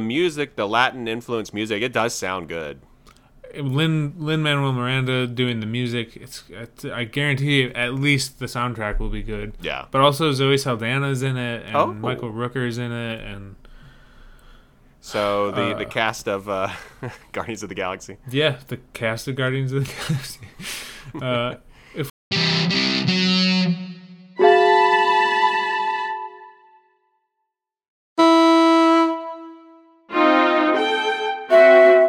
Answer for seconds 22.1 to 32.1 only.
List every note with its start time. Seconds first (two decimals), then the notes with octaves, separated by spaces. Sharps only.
22.32 E3 G3
22.71 C3 G3
23.08 F#3
24.39 F#4 G#4 F5 A5 B5
28.19 E4
30.11 C4 D#4 F4
30.75 A4 G5
31.51 C4 F#4 E5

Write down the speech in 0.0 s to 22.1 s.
music, the Latin influence music, it does sound good. Lin Lin Manuel Miranda doing the music. It's, it's I guarantee you at least the soundtrack will be good. Yeah. But also Zoe Saldana's in it, and Oh. Michael Rooker's in it, and So the the cast of uh, Guardians of the Galaxy. Yeah, the cast of Guardians of the Galaxy. uh, if